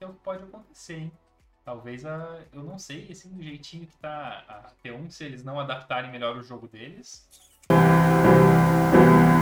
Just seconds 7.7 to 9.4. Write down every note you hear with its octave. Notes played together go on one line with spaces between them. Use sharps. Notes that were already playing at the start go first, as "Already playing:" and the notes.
Already playing: C2 C3 E3
C2 C3 E3
C2 C3 E3 B3